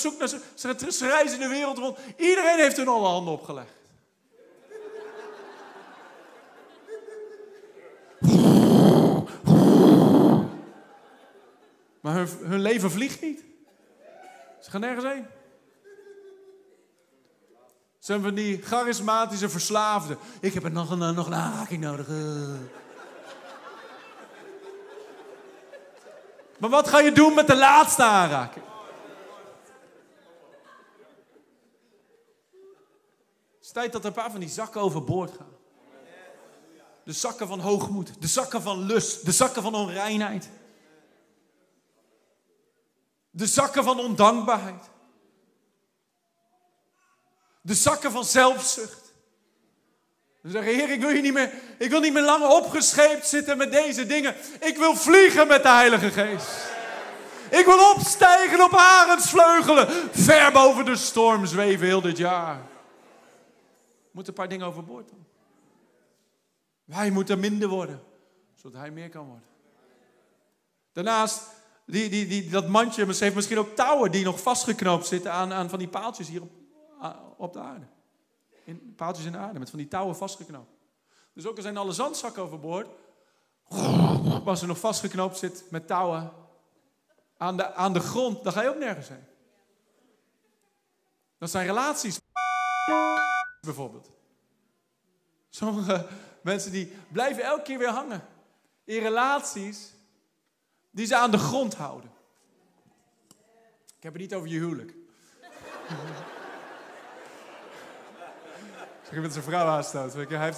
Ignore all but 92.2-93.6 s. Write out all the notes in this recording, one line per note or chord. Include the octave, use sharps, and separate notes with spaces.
F#5 D6
D#4 D#5 B5
F#6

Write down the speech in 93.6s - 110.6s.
bijvoorbeeld. Sommige mensen die blijven elke keer weer hangen in relaties die ze aan de grond houden. Ik heb het niet over je huwelijk. Zeg je met zijn vrouw aanstoot. Hij heeft